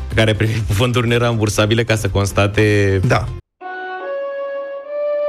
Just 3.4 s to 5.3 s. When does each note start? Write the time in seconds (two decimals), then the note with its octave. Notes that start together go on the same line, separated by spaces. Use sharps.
3.62 F#4
4.03 C#5
4.86 D5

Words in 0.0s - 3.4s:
care primi fonduri nerambursabile ca să constate Da.